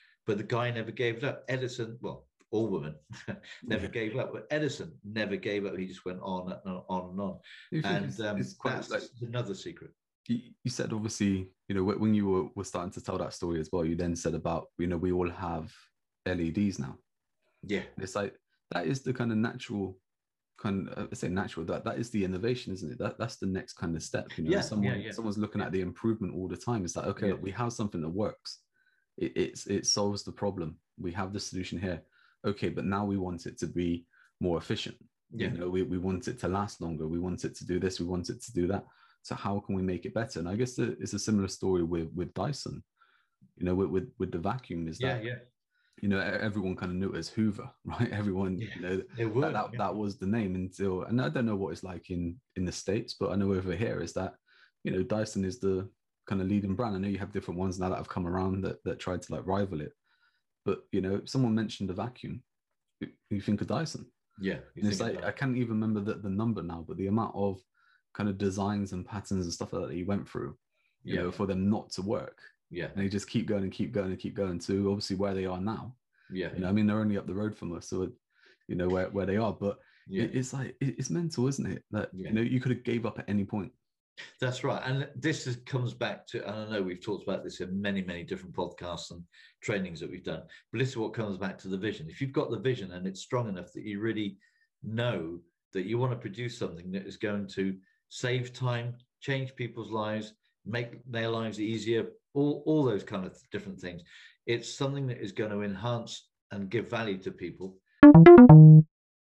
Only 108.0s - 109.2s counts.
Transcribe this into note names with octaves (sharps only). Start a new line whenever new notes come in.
D4
E3
F4
B3
D#3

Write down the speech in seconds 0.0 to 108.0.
But the guy never gave it up. Edison, well, all women never gave up, but Edison never gave up. He just went on and on and on. And um, it's that's like, another secret you, you said obviously you know when you were, were starting to tell that story as well you then said about you know we all have leds now. Yeah. It's like that is the kind of natural kind of I say natural that that is the innovation isn't it? That that's the next kind of step you know? Yeah, someone yeah, yeah. someone's looking at the improvement all the time. It's like okay look, we have something that works. It, it's it solves the problem. We have the solution here. Okay but now we want it to be more efficient. Yeah. you know we, we want it to last longer. We want it to do this. We want it to do that so how can we make it better? And I guess it's a similar story with with Dyson. You know, with with, with the vacuum is that yeah, yeah. You know, everyone kind of knew it as Hoover, right? Everyone, yeah, you know, would, that, that, that was the name until, and I don't know what it's like in in the states, but I know over here is that, you know, Dyson is the kind of leading brand. I know you have different ones now that have come around that that tried to like rival it, but you know, someone mentioned the vacuum, you think of Dyson. Yeah, it's like I can't even remember the, the number now, but the amount of kind of designs and patterns and stuff like that he went through, you yeah. know, for them not to work. Yeah. And they just keep going and keep going and keep going to obviously where they are now. Yeah. You know, I mean, they're only up the road from us, so you know where, where they are. But yeah. it's like it's mental, isn't it? That yeah. you know you could have gave up at any point. That's right, and this is, comes back to, and I know we've talked about this in many, many different podcasts and trainings that we've done. But this is what comes back to the vision. If you've got the vision and it's strong enough that you really know that you want to produce something that is going to save time, change people's lives, make their lives easier, all, all those kind of different things. It's something that is going to enhance and give value to people.